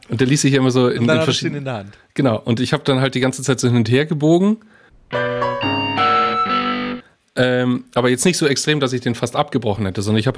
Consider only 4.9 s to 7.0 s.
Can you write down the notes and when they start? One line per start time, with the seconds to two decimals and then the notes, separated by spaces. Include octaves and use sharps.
5.13 B2 B4 D5 G6
5.42 C#5 B5
5.62 G#1 C#3 A#5
5.97 A2 A#4 D5 F#5 E6
6.46 G2 B3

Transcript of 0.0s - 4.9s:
Und der ließ sich ja immer so in, und dann in verschiedenen in der Hand. Genau. Und ich habe dann halt die ganze Zeit so hin und her gebogen.